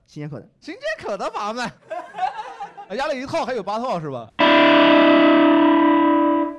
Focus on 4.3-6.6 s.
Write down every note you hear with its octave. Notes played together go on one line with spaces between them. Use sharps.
D4 E4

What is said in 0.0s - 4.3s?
新街口的。新街口的房子，压了一套，还有八套是吧？